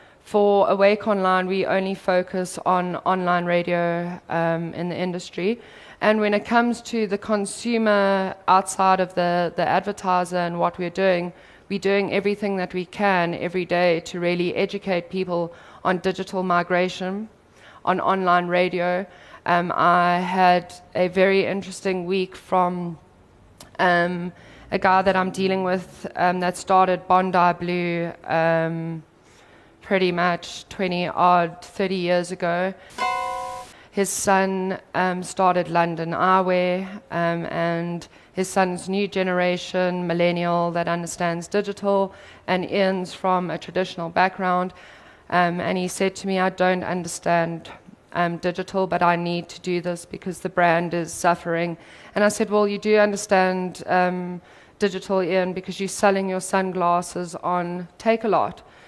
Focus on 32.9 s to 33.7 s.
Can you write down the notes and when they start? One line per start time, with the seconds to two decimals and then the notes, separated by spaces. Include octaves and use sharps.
32.98 B4 C5 F#5